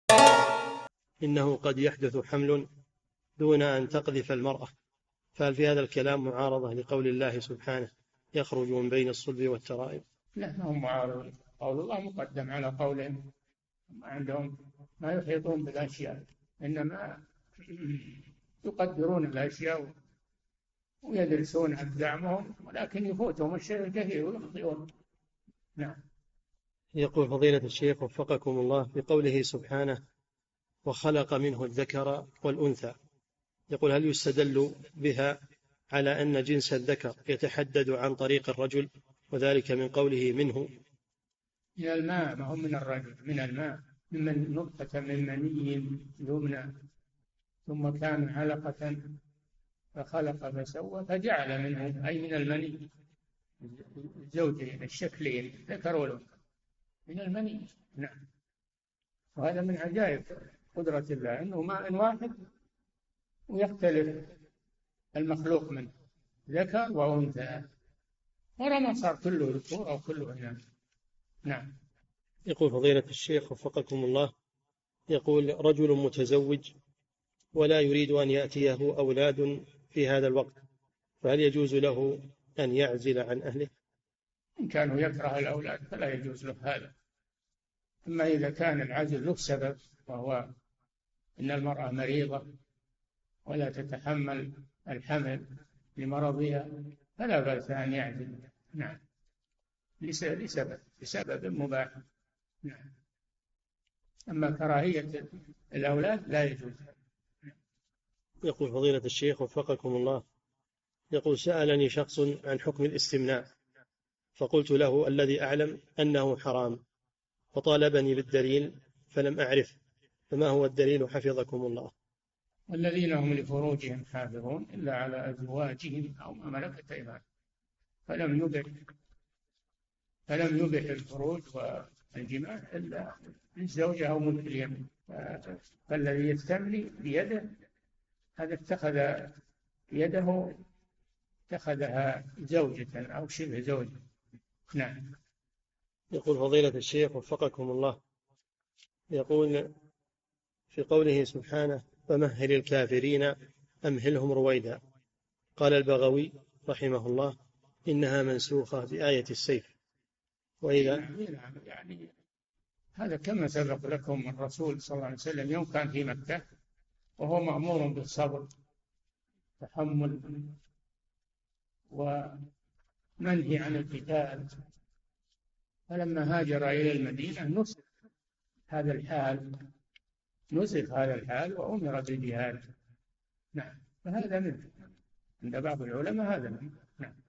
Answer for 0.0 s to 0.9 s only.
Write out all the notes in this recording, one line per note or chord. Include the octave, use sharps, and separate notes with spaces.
A3
C#4
A#4